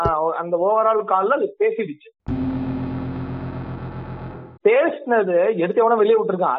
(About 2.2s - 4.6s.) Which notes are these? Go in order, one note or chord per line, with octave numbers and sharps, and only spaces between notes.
F1 B2 C4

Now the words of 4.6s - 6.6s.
பேசினது எடுத்து எவனா வெளியே விட்டுருக்கான்.